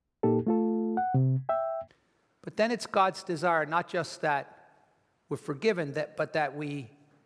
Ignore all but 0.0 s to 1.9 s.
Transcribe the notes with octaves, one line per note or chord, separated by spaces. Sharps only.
A#2 A#3 D#4 G4 A4
A3 F4 A4
F#5
C3
E5 G5